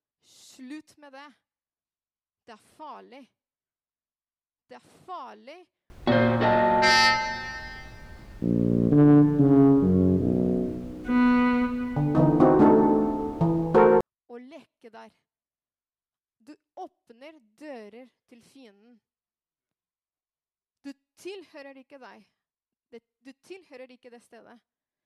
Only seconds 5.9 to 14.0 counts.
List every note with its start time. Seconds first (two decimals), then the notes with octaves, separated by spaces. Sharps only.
6.07 A#2 F#4 C5
6.41 F#4 A4 D#5 G5 A5
6.83 C4
8.42 A#1
8.91 D3
9.39 C#3
9.82 F#2
10.19 B1
11.07 B3
11.96 D3
12.15 D3 E3 B3 D#4
12.40 C4 D#4 E4 F#4 G4
12.59 A3 D4 D#4 A4
13.41 E3
13.74 A3 F#4 A4 A#4 C5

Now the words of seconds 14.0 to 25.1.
å leke der. du åpner dører til fienden. Du tilhører ikke deg. Du tilhører ikke det stedet.